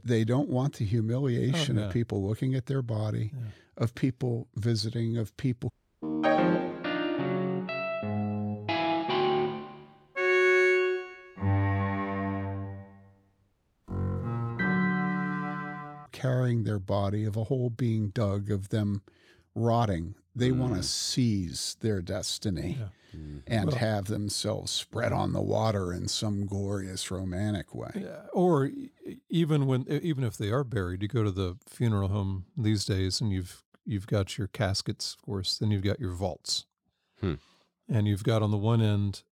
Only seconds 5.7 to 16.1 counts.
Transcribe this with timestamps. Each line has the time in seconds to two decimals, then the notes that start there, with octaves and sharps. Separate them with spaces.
6.02 D#2
6.23 C#5 D#5 G5
6.38 G#1 F3
6.84 D4 D#4 F4
7.18 C#3 F#3
7.69 E5
8.03 G#2
8.69 E4 E5 F5 G#5
9.08 D2 F#4 G5 B5 C6
10.17 F#4 C#5
11.37 G2
13.87 F#1
14.23 A#2
14.59 D3 F#3 G6 B6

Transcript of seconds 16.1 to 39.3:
carrying their body, of a hole being dug, of them rotting. They want to seize their destiny Yeah. and have themselves spread on the water in some glorious romantic way. Yeah, or even when even if they are buried, you go to the funeral home these days, and you've you've got your caskets, of course. Then you've got your vaults, Hmm. and you've got on the one end